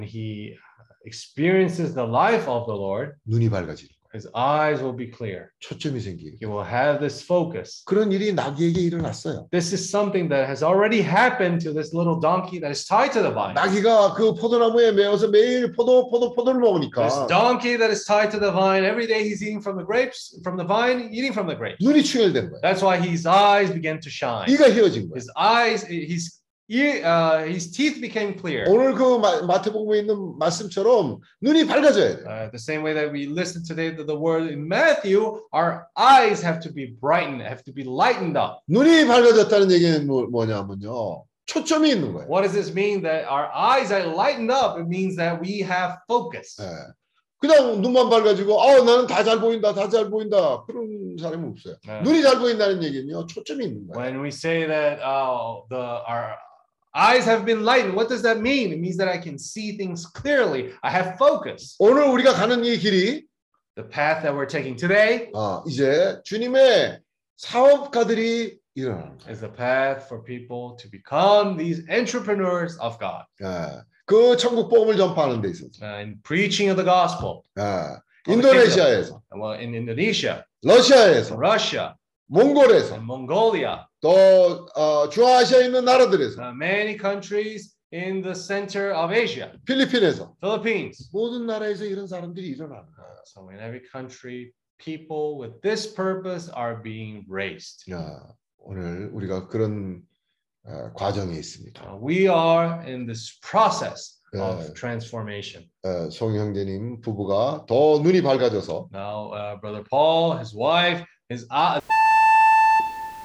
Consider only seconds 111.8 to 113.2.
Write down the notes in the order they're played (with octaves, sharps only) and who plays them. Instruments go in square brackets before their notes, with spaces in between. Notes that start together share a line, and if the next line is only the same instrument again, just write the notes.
[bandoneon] A5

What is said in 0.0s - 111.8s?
he experiences the life of the Lord, 눈이 밝아지는 거예요. his eyes will be clear. 초점이 생기게. He will have this focus. 그런 일이 나귀에게 일어났어요. This is something that has already happened to this little donkey that is tied to the vine. 나귀가 그 포도나무에 매어서 매일 포도 포도 포도를 먹으니까 This donkey that is tied to the vine, every day he's eating from the grapes, from the vine, eating from the grapes. 눈이 충혈된 거예요. That's why his eyes began to shine. 이가 휘어진 거예요. His eyes, his ear, uh, his teeth became clear. 오늘 그 마, 마태복음에 있는 말씀처럼 눈이 밝아져야 돼요. Uh, the same way that we listen today to the word in Matthew, our eyes have to be brightened, have to be lightened up. 눈이 밝아졌다는 얘기는 뭐, 뭐냐면요. 초점이 있는 거예요. What does this mean? That our eyes are lightened up? It means that we have focus. 예. 그냥 눈만 밝아지고 아 나는 다 잘 보인다 다 잘 보인다 그런 사람이 없어요. 네. 눈이 잘 보인다는 얘기는요 초점이 있는 거예요. When we say that uh, the our eyes have been lightened, what does that mean? It means that I can see things clearly. I have focus. 오늘 우리가 가는 이 길이 The path that we're taking today 아, 이제 주님의 사업가들이 일어나는 거예요. is the path for people to become these entrepreneurs of God. 예. 그 천국 복음을 전파하는 데 있어서 Uh, in preaching of the gospel. 예. 인도네시아에서 Well, in Indonesia, 러시아에서 Russia, 몽골에서 and Mongolia, 또 어, 중앙아시아에 있는 나라들에서 uh, many countries in the center of Asia, 필리핀에서 Philippines. 모든 나라에서 이런 사람들이 일어나는 거예요. So in every country, people with this purpose are being raised. 야, 오늘 우리가 그런 어, 과정에 있습니다. Uh, we are in this process Yeah. of transformation. 어, 송 형제님 부부가 더 눈이 밝아져서 Now, uh, brother Paul, his wife, his eye-